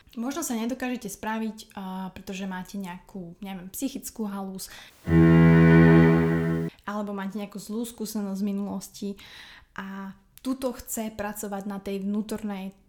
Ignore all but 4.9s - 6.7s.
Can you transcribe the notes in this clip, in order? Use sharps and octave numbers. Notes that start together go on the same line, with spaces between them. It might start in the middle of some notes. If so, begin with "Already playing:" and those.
E2 E3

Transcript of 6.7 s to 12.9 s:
alebo máte nejakú zlú skúsenosť z minulosti a tuto chce pracovať na tej vnútornej